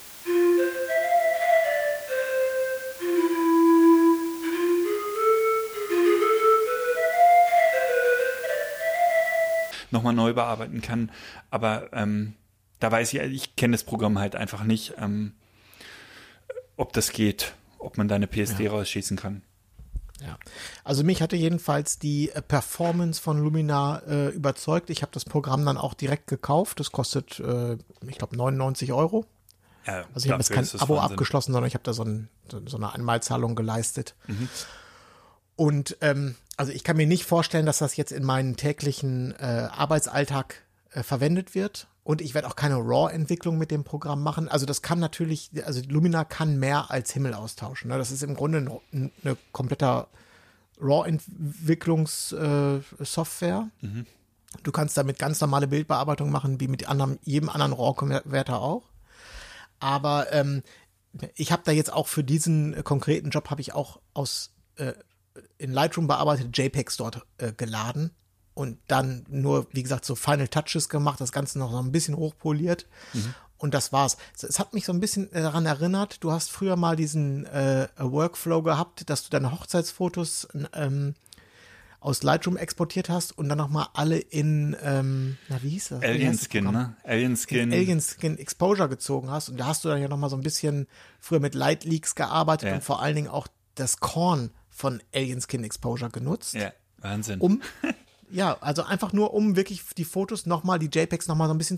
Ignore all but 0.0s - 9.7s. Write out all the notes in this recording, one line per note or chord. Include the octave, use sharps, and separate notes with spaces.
F4
C5
E5
F5
E5
E5
F5
E5
D5
C5
F4
E4
E4
E4
F4
G#4
A4
G#4
F4
G#4
A4
A4
B4
B4
E5
F5
F5
E5
C5
B4
B4
C5
E5
D5
E5
F5
E5
E5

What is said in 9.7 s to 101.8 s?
nochmal neu bearbeiten kann. Aber ähm, da weiß ich, ich kenne das Programm halt einfach nicht, ähm, ob das geht, ob man da eine PSD ja. rausschießen kann. Ja, also mich hatte jedenfalls die äh, Performance von Lumina äh, überzeugt. Ich habe das Programm dann auch direkt gekauft. Das kostet, äh, ich glaube, 99 Euro ja, also ich habe jetzt kein Abo Wahnsinn. abgeschlossen, sondern ich habe da so, ein, so, eine Einmalzahlung geleistet. Mhm. Und ähm, also ich kann mir nicht vorstellen, dass das jetzt in meinen täglichen äh, Arbeitsalltag äh, verwendet wird. Und ich werde auch keine RAW-Entwicklung mit dem Programm machen. Also das kann natürlich, also Lumina kann mehr als Himmel austauschen. Ne? Das ist im Grunde eine, eine kompletter RAW-Entwicklungssoftware. Äh, mhm. Du kannst damit ganz normale Bildbearbeitung machen, wie mit anderem, jedem anderen RAW-Konverter auch. Aber ähm, ich habe da jetzt auch für diesen äh, konkreten Job habe ich auch aus äh, in Lightroom bearbeitete JPEGs dort äh, geladen und dann nur, wie gesagt, so Final Touches gemacht, das Ganze noch so ein bisschen hochpoliert. Mhm. Und das war's. Es hat mich so ein bisschen äh, daran erinnert, du hast früher mal diesen äh, Workflow gehabt, dass du deine Hochzeitsfotos ähm, aus Lightroom exportiert hast und dann nochmal alle in, ähm, na wie hieß das? Alien Skin, ne? Alien Skin. Alien Skin Exposure gezogen hast und da hast du dann ja nochmal so ein bisschen früher mit Light Leaks gearbeitet ja. und vor allen Dingen auch das Korn von Alien Skin Exposure genutzt. Ja, Wahnsinn. Um, ja, also einfach nur, um wirklich die Fotos nochmal, die JPEGs nochmal so ein bisschen